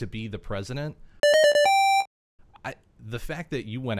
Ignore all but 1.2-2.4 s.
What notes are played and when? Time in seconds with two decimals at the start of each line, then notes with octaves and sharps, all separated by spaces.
1.23 D5
1.34 D#5
1.44 D5
1.55 D5
1.66 G5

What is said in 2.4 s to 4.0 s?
I, the fact that you went